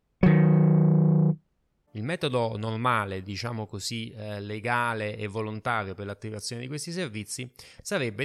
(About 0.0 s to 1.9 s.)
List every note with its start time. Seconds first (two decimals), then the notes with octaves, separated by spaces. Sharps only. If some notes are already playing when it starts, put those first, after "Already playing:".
0.23 D#3 F#3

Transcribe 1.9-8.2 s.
Il metodo normale, diciamo così, eh, legale e volontario per l'attivazione di questi servizi sarebbe